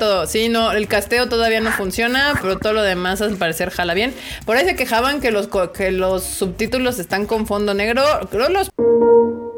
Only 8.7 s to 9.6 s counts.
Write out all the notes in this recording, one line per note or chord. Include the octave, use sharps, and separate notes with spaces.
A#3 A#4
A#3 A#4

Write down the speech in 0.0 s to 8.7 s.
todo. Sí, no, el casteo todavía no funciona, pero todo lo demás al parecer jala bien. Por ahí se quejaban que los que los subtítulos están con fondo negro, creo los